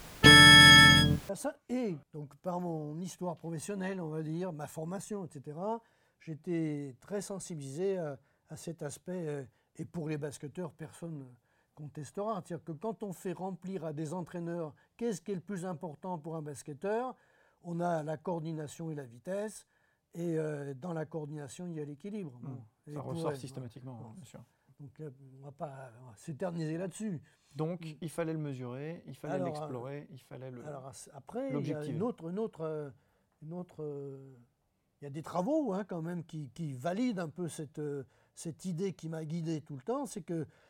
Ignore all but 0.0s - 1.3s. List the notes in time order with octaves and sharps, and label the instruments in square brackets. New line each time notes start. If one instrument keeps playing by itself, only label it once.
[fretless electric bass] F1 D3 [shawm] A4 [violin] G#6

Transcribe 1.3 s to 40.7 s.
à ça. Et donc par mon histoire professionnelle, on va dire, ma formation, etc., j'étais très sensibilisé à, cet aspect. Euh, et pour les basketteurs, personne ne contestera. C'est-à-dire que quand on fait remplir à des entraîneurs qu'est-ce qui est le plus important pour un basketteur, on a la coordination et la vitesse. Et euh, dans la coordination, il y a l'équilibre. Mmh. Ça ressort systématiquement, bien sûr. Donc euh, on ne va pas s'éterniser là-dessus. Donc mmh. il fallait le mesurer, il fallait l'explorer, il fallait le. Alors après, il y a une autre, une autre, une autre il y a des travaux hein, quand même qui, valident un peu cette, euh, cette idée qui m'a guidé tout le temps, c'est que